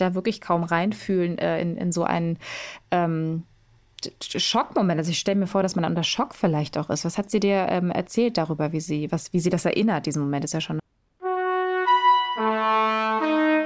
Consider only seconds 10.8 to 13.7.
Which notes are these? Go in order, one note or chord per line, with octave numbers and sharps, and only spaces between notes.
F#4
B5
A3
D#4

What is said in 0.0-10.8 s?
da wirklich kaum reinfühlen äh, in, in so einen ähm, Schockmoment. Also ich stelle mir vor, dass man unter Schock vielleicht auch ist. Was hat sie dir ähm, erzählt darüber, wie sie, was, wie sie das erinnert? Diesen Moment ist ja schon